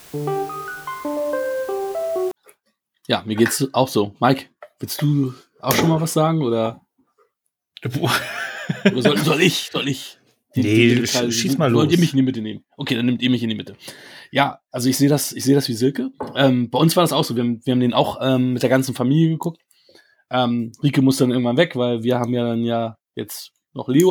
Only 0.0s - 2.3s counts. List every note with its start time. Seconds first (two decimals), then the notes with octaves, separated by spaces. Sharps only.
0.14 D3
0.27 G4
0.49 D#6
0.68 F#6
0.87 C6
1.05 D4
1.17 D5
1.33 C5
1.69 G4
1.95 E5
2.16 F#4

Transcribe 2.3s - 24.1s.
Ja, mir geht's auch so. Mike, willst du auch schon mal was sagen oder, oder soll, soll ich? Soll ich? Nee, Den sch- schieß mal Wollt los. ihr mich in die Mitte nehmen? Okay, dann nehmt ihr mich in die Mitte. Ja, also ich sehe das, ich sehe das wie Silke. Ähm, bei uns war das auch so. Wir haben, wir haben den auch ähm, mit der ganzen Familie geguckt. Ähm, Rike muss dann irgendwann weg, weil wir haben ja dann ja jetzt noch Leo